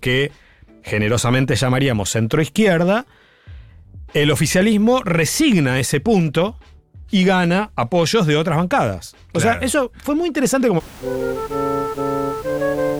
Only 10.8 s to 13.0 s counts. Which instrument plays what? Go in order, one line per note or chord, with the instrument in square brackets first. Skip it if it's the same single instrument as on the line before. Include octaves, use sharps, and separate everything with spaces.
[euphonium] C3 [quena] B4
[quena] A#4
A4
[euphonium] C#3 [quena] A4
[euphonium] C#3 [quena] A4
[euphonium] D3 [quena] C5
[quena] C#5
C5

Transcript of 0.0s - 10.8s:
que generosamente llamaríamos centroizquierda, el oficialismo resigna ese punto y gana apoyos de otras bancadas. O sea, eso fue muy interesante como